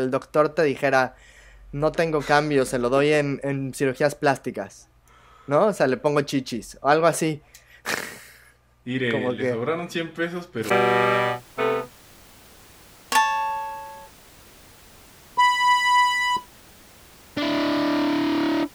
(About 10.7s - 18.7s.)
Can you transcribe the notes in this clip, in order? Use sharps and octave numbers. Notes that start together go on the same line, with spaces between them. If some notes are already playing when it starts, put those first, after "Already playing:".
B2 G3
C3 A3 B3 A4
C#5 A5
B5
D4 E4